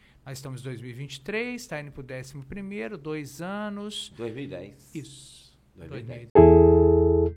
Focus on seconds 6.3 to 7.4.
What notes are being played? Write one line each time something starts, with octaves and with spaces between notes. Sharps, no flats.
E2 E4 G#4 A4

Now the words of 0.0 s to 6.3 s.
Nós estamos em 2023, está indo para o 11º, dois anos. 2010. Isso, 2010.